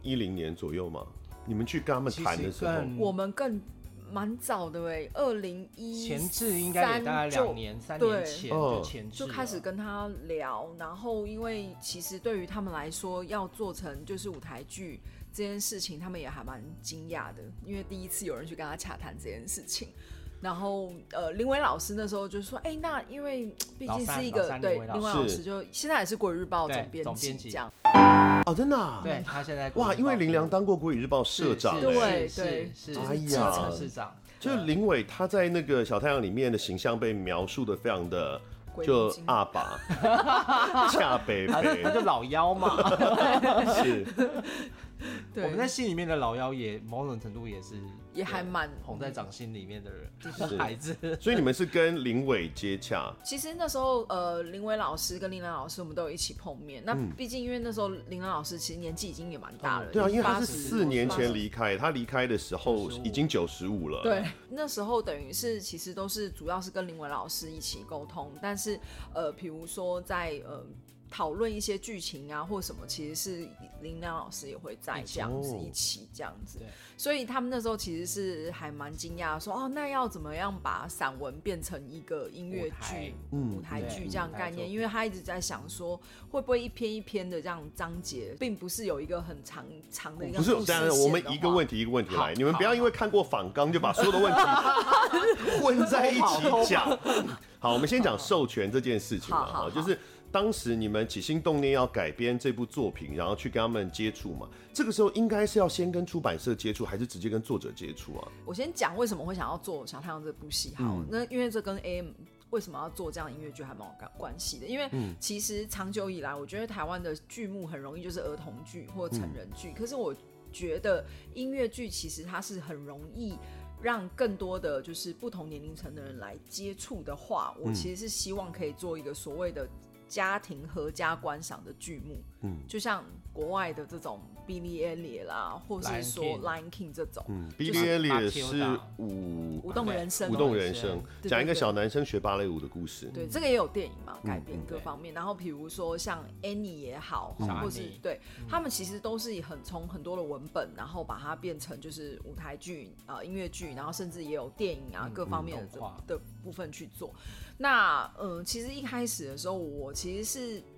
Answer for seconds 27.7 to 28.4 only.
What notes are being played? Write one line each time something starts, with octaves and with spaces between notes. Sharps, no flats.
A5
G1 G2 G3 B3 G5 B5